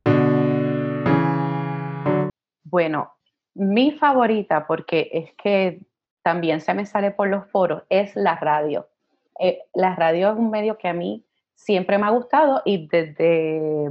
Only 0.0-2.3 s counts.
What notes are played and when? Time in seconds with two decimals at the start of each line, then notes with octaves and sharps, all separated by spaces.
0.06 B2 D3
1.06 C#3 E3
2.06 D3 F#3